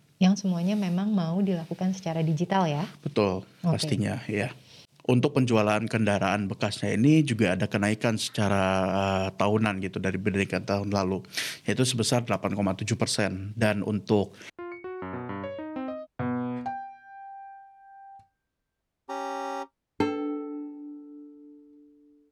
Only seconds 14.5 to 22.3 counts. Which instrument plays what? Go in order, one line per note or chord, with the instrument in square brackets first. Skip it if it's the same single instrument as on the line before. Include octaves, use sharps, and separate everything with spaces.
[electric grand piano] F4
C#7
F#4
F#2
B2
G2
C#5
D#4
C4
D#5
[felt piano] B2
G5
[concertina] C#4 G4 A#5
[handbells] D4 [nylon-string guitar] A4